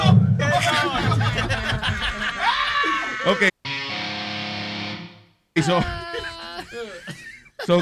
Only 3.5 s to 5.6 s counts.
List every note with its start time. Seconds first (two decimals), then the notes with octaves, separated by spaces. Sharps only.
3.66 C#3
3.89 G#2 F3